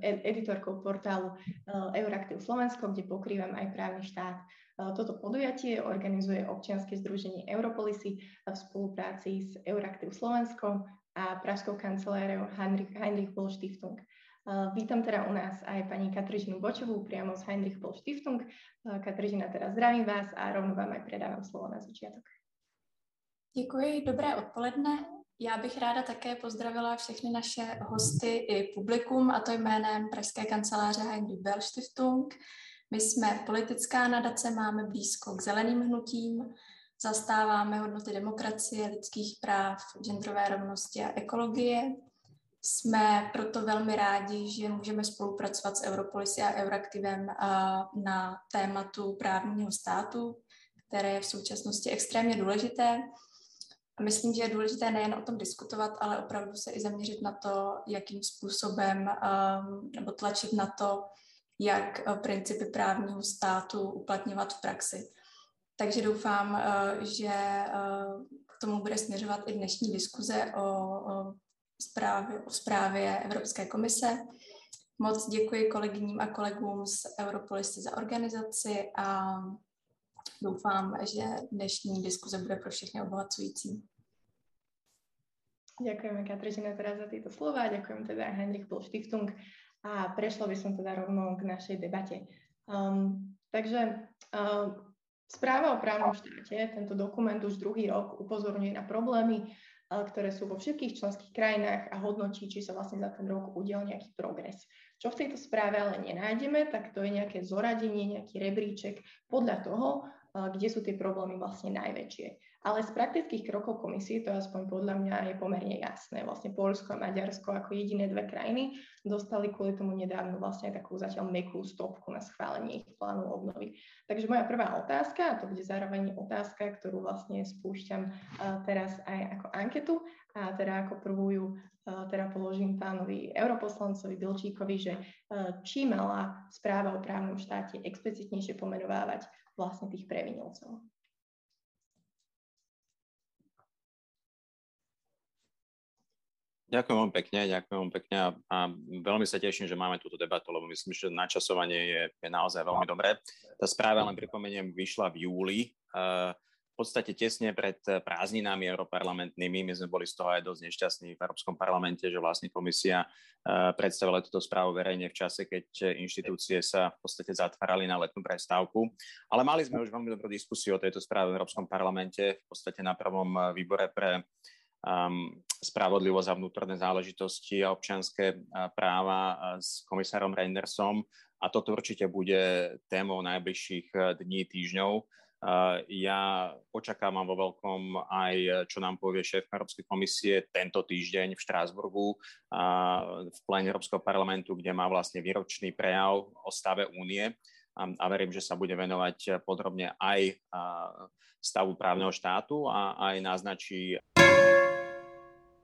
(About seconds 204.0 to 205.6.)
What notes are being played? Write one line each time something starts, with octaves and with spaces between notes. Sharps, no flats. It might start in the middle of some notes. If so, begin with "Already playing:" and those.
F4 C#5